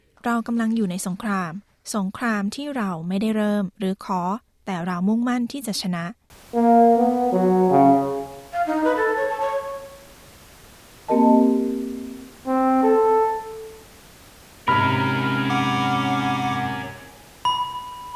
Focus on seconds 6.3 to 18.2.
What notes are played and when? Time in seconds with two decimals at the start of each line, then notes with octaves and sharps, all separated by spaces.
6.54 A#3
6.97 B3
7.32 F#3
7.70 C#3
8.53 F5
8.66 D#4
8.85 B4
8.96 A4
9.17 C#5
9.29 A5
9.41 C#5
11.08 A#3 C4 G4 A#4 D#5 A5
12.47 C4
12.83 A4
14.68 G#2 C3 C#4 A#4 B5 F6
15.50 F#5 D6
17.45 B5